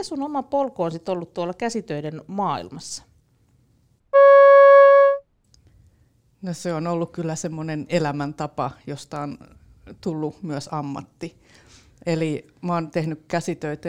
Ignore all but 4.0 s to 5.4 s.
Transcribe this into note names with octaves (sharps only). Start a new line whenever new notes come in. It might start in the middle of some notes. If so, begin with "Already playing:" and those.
C#5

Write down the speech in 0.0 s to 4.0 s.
sun oma polku on sitten ollut tuolla käsitöiden maailmassa?